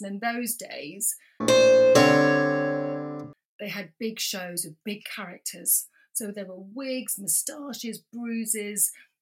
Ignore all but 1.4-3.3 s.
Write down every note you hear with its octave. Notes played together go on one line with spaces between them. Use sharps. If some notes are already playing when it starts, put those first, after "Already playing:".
Already playing: A#1 A2 A3
C5
D3 G3 C4 C#5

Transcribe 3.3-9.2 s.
they had big shows with big characters. So there were wigs, moustaches, bruises,